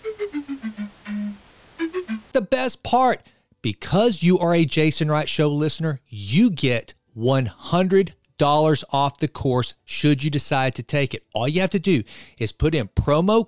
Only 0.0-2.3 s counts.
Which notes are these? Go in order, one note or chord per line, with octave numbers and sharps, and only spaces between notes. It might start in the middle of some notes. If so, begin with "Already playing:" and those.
A4
G#4
D4
C#4
A3
G#3
G#3
E4
F#4
A3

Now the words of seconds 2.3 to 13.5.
the best part. Because you are a Jason Wright Show listener, you get 100 dollars off the course should you decide to take it. All you have to do is put in promo